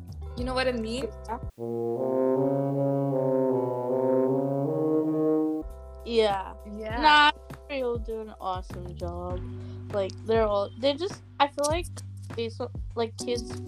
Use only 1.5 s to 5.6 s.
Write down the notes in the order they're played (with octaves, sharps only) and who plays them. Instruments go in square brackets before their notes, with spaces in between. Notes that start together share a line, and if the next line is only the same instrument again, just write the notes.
[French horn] A#2
C3
C#3
C#3
C3
B2
C3
C#3
D#3
D#3